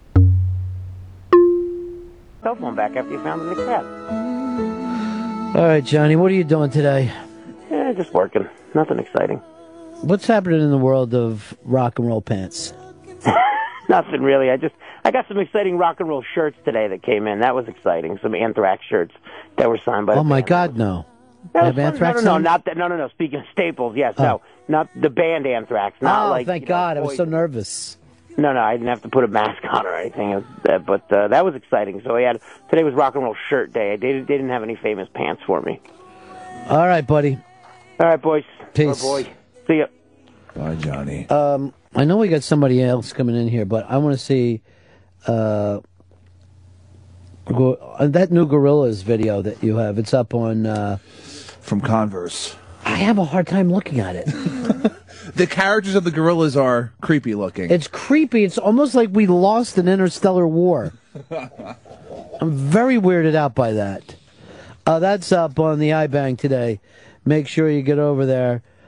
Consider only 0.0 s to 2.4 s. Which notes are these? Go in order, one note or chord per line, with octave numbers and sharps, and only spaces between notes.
F#2
F4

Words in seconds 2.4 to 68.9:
cell phone back after you found the cat. All right, Johnny, what are you doing today? Yeah, just working. Nothing exciting. What's happening in the world of rock and roll pants? Nothing really. I just I got some exciting rock and roll shirts today that came in. That was exciting. Some Anthrax shirts that were signed by. Oh the my band. God, no! That Have. Anthrax No, no, no, not that. No, no, no. Speaking of Staples, yes, Oh. no, not the band Anthrax. Not oh, like thank you know, God! I was so nervous. No, no, I didn't have to put a mask on or anything. It was, uh, but uh, that was exciting. So I had today was rock and roll shirt day. They, they didn't have any famous pants for me. All right, buddy. All right, boys. Peace. Or boy. See ya. Bye, Johnny. Um, I know we got somebody else coming in here, but I want to see uh, go, uh, that new Gorillaz video that you have. It's up on uh, from Converse. I have a hard time looking at it. The characters of the Gorillaz are creepy looking. It's creepy. It's almost like we lost an interstellar war. I'm very weirded out by that. Uh, that's up on the iBang today. Make sure you get over there.